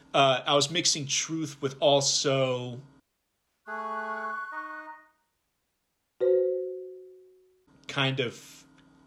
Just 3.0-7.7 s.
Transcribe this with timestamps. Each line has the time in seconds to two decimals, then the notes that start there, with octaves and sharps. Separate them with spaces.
3.67 A3 G#4 C#6 F#6
4.52 D#4 D#5
6.21 F#4 B4 C5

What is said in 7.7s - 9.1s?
kind of